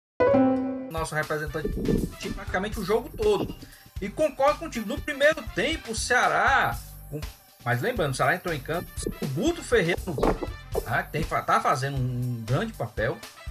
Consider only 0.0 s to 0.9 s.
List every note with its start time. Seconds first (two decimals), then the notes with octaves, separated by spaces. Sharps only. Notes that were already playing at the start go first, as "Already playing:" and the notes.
0.20 B4
0.27 C#5
0.34 C4